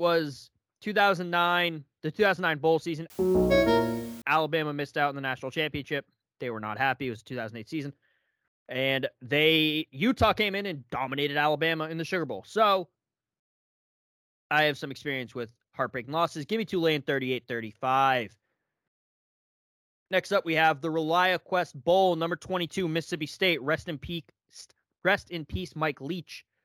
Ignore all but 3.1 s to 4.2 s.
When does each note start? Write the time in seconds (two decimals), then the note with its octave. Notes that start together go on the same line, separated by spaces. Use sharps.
3.19 F#3
3.34 B1
3.51 E4 C#5
3.67 A#2 A#4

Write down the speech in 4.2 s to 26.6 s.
Alabama missed out in the national championship. They were not happy. It was a 2008 season. And they Utah came in and dominated Alabama in the Sugar Bowl. So I have some experience with heartbreaking losses. Give me Tulane 38-35. Next up, we have the ReliaQuest Bowl, number 22, Mississippi State. Rest in peace, rest in peace, Mike Leach